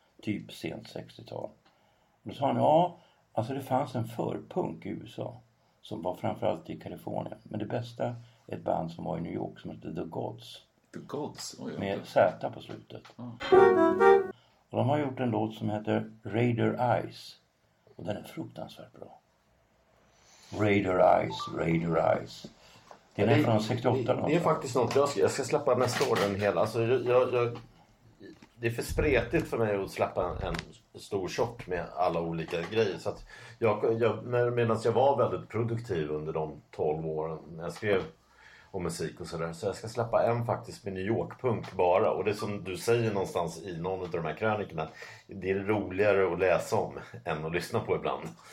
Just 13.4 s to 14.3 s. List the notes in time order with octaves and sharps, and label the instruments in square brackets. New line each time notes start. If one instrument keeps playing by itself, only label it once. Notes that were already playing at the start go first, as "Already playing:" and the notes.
[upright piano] F#4 [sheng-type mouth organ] G4 A#4
[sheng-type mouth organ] E4
G4 A#4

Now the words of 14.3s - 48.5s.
Och de har gjort en låt som heter Raider Eyes. Och den är fruktansvärt bra. Raider Eyes, Raider Eyes. Den är från 68 det, det är faktiskt något jag ska, jag ska släppa nästa år den hela. Alltså, jag, jag, det är för spretigt för mig att släppa en, en stor tjock med alla olika grejer. Så jag, jag, medan jag var väldigt produktiv under de 12 åren jag skrev om musik och sådär. Så jag ska släppa en faktiskt med New York-punk bara. Och det är som du säger någonstans i någon av de här krönikorna. Det är roligare att läsa om än att lyssna på ibland.